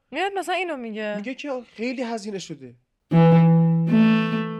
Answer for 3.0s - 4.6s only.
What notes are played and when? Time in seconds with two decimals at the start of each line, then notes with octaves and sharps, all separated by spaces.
3.12 E3
3.89 A3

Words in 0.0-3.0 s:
میاد مثلا اینو میگه. میگه که خیلی هزینه شده.